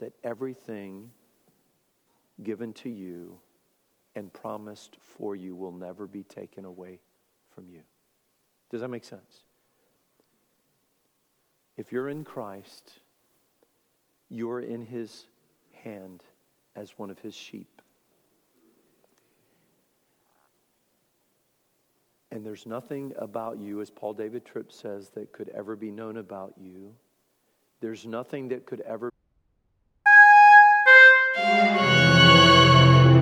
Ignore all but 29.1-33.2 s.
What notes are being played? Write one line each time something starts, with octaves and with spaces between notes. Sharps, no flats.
G#5
C5
G3 G#3 F#4 F5
F2 C3 E3 C#5 F#6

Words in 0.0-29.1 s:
that everything given to you and promised for you will never be taken away from you. Does that make sense? If you're in Christ, you're in his hand as one of his sheep. And there's nothing about you, as Paul David Tripp says, that could ever be known about you. There's nothing that could ever